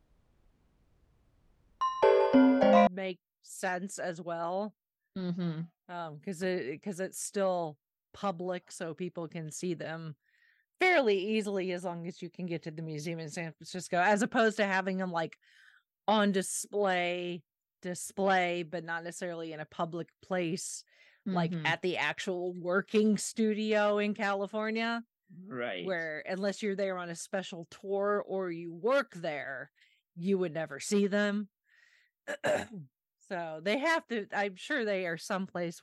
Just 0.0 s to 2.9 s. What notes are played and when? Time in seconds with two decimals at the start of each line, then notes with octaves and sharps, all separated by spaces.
1.81 C6
2.02 G4 A4 B4 C#5 D#5 A5
2.20 A5
2.33 C4 C#5
2.61 G#3 C5 D5 D#5 G5
2.73 F5 B5 C6 B6 D7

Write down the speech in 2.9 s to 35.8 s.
make sense as well, Mhm. um, because it because it's still public, so people can see them fairly easily as long as you can get to the museum in San Francisco, as opposed to having them like on display display but not necessarily in a public place like Mhm. at the actual working studio in California right. where unless you're there on a special tour or you work there, you would never see them. so they have to, I'm sure they are someplace